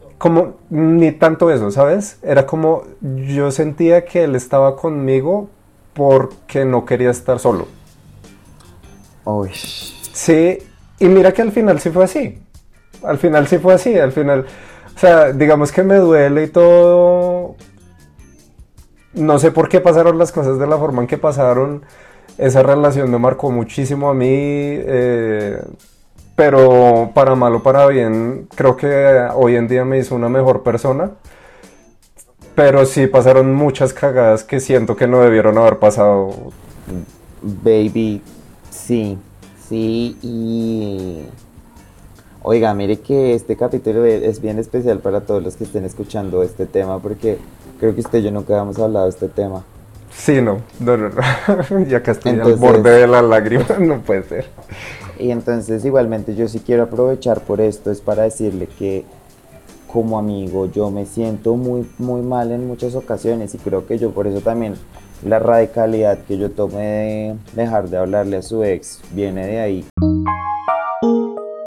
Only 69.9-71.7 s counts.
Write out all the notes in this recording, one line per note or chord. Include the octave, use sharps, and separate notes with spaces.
F2 D#4
G#5 C6 C#6
E5 F#5 A#5 D6 F6
A#3 G#4 A#4
D#5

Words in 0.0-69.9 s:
Como. Ni tanto eso, ¿sabes? Era como. Yo sentía que él estaba conmigo porque no quería estar solo. Uy. Sí. Y mira que al final sí fue así. Al final sí fue así. Al final. O sea, digamos que me duele y todo. No sé por qué pasaron las cosas de la forma en que pasaron. Esa relación me marcó muchísimo a mí. Eh, pero para mal o para bien, creo que hoy en día me hizo una mejor persona. Pero sí pasaron muchas cagadas que siento que no debieron haber pasado. Baby, sí, sí, y Oiga, mire que este capítulo es bien especial para todos los que estén escuchando este tema porque creo que usted y yo nunca habíamos hablado de este tema. Sí, no, no, no, ya que estoy al borde de la lágrima, no puede ser. Y entonces igualmente yo sí quiero aprovechar por esto, es para decirle que como amigo yo me siento muy, muy mal en muchas ocasiones y creo que yo por eso también la radicalidad que yo tomé de dejar de hablarle a su ex viene de ahí,